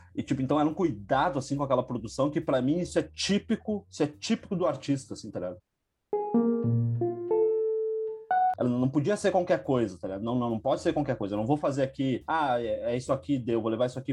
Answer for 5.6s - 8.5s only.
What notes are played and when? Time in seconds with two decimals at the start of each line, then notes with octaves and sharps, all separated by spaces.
6.13 G#4
6.34 A#3
6.64 A#2
7.01 F4
7.31 A4
8.31 F#5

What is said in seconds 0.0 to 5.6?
E tipo, então era um cuidado assim com aquela produção que para mim isso é típico, isso é típico do artista, assim, tá ligado?